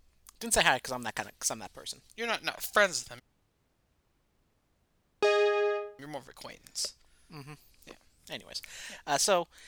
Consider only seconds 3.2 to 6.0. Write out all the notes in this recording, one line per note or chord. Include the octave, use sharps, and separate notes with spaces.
G#4 D#5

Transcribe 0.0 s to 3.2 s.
Didn't say hi because I'm that kind of, cause I'm that person. You're not not friends with them.